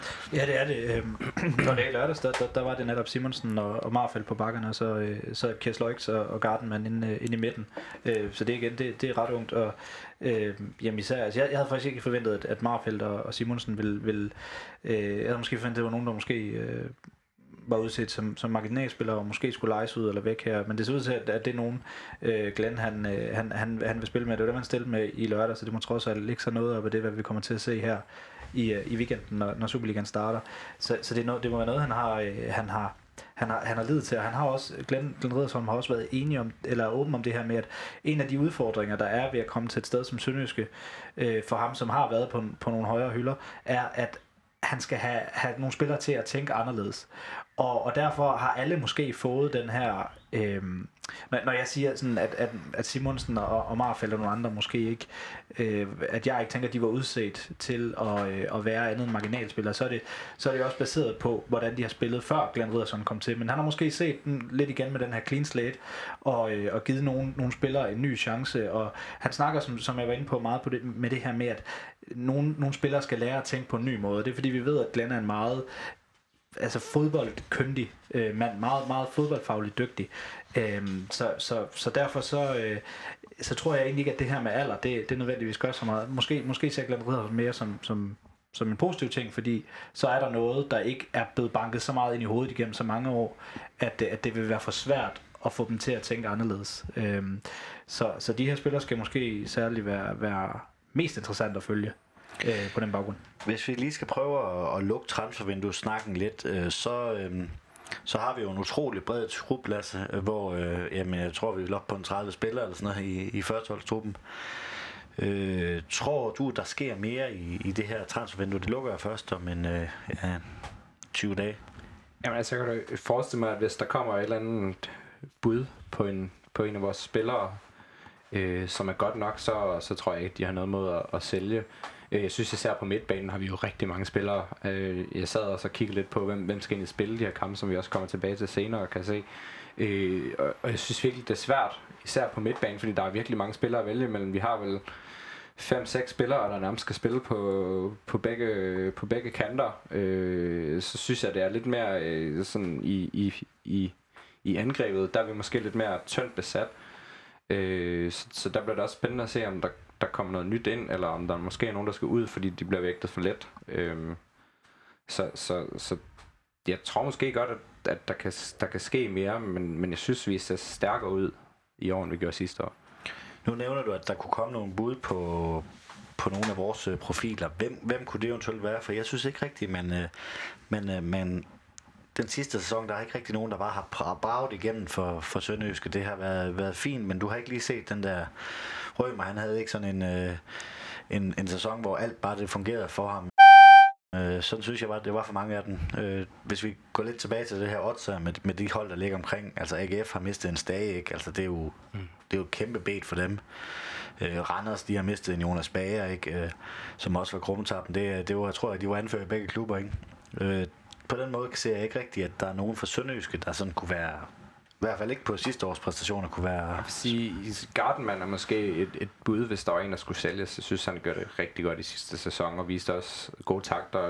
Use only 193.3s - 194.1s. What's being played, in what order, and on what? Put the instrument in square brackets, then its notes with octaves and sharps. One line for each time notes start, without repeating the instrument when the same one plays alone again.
[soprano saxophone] G5